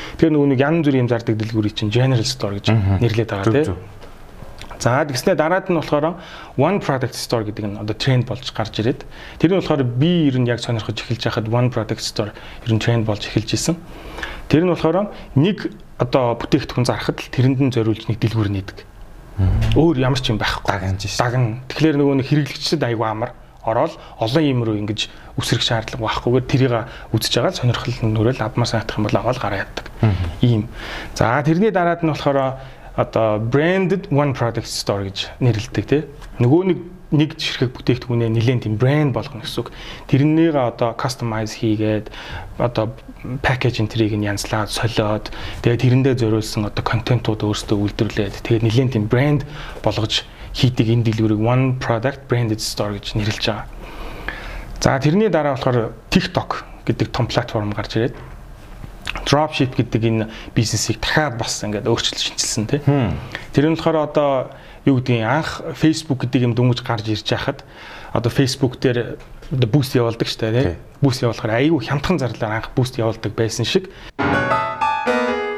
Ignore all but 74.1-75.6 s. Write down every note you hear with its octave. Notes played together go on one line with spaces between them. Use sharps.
E2 G2 A#2 C#3
B2 C#5 F#6
E5 A5 D#6 E6
G#5 A5 D6
A#3 B3 D#5
G#4